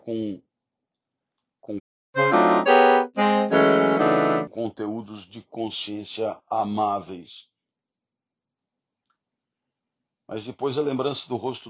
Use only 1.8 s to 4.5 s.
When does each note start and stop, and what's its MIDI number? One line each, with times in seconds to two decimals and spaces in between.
2.16 2.28 49
2.16 2.28 72
2.32 2.59 54
2.32 2.59 57
2.32 2.59 60
2.32 2.59 62
2.32 2.59 63
2.32 2.59 65
2.66 3.00 59
2.66 3.00 67
2.66 3.00 68
2.66 3.00 70
2.66 3.00 71
2.66 3.00 73
3.17 3.44 56
3.17 3.44 60
3.51 3.94 52
3.51 3.94 54
3.51 3.94 56
3.51 3.94 57
3.51 3.94 61
3.99 4.41 49
3.99 4.41 52
3.99 4.41 54
3.99 4.41 57
3.99 4.41 62
3.99 4.41 63